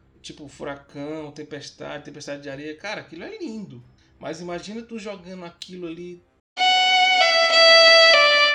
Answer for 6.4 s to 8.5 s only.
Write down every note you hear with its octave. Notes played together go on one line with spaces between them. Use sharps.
F#5
E5
E5
D5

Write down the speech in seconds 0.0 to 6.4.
tipo furacão, tempestade, tempestade de areia. Cara, aquilo é lindo. Mas imagina tu jogando aquilo ali